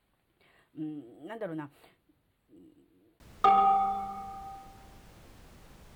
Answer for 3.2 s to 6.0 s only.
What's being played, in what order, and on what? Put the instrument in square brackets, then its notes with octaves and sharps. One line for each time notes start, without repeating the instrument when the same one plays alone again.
[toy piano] G5 D#6